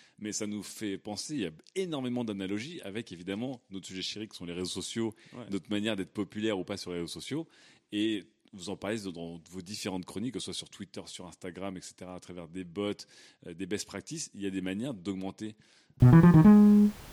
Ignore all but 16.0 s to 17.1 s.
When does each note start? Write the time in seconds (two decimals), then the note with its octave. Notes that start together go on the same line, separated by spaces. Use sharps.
16.02 B2
16.13 E3
16.23 F3
16.34 D#3
16.44 G#3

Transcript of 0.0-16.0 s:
mais ça nous fait penser, il y a énormément d'analogies avec évidemment notre sujet chéri qui sont les réseaux sociaux, Ouais. notre manière d'être populaire ou pas sur les réseaux sociaux, et vous en parlez dans vos différentes chroniques, que ce soit sur Twitter, sur Instagram, etc., à travers des bots, euh, des best practices, il y a des manières d'augmenter